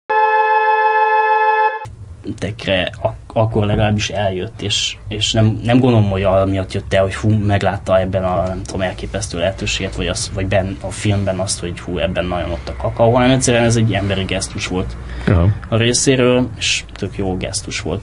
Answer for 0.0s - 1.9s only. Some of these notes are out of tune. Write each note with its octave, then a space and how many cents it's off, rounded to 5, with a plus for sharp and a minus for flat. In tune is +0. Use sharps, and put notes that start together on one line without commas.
A4 -5 C5 +0 A5 -40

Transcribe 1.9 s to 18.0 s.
projektekre ak- akkor legalábbis eljött, és, és nem, nem gondolom, hogy amiatt jött el, hogy hú, meglátta ebben a nem tudom, elképesztő lehetőséget, vagy, az, vagy ben, a filmben azt, hogy hú, ebben nagyon ott a kakaó, hanem egyszerűen ez egy emberi gesztus volt Ja. a részéről, és tök jó gesztus volt.